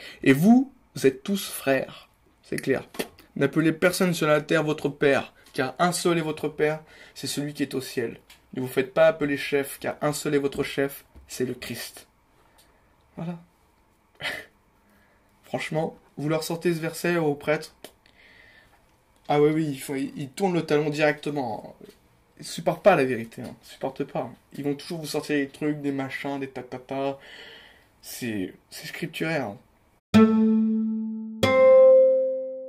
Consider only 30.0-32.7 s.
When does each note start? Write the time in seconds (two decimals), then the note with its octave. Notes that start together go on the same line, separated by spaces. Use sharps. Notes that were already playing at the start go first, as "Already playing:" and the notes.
30.14 A3
31.43 C4